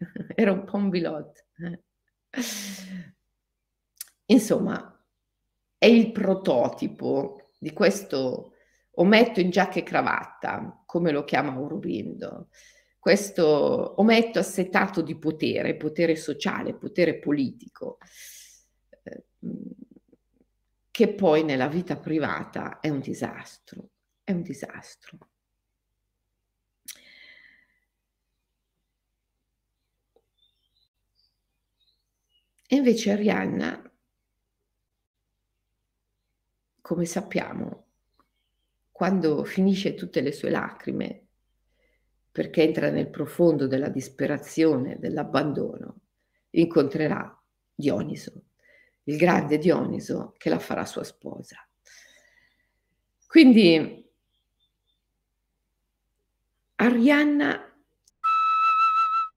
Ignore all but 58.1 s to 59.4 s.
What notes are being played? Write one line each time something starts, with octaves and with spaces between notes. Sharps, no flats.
E6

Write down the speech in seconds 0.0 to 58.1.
era un po' un bilot. Insomma, è il prototipo di questo ometto in giacca e cravatta, come lo chiama Aurobindo questo ometto assetato di potere, potere sociale, potere politico, eh, che poi nella vita privata è un disastro, è un disastro. E invece Arianna, come sappiamo, quando finisce tutte le sue lacrime, perché entra nel profondo della disperazione, dell'abbandono, incontrerà Dioniso, il grande Dioniso che la farà sua sposa. Quindi Arianna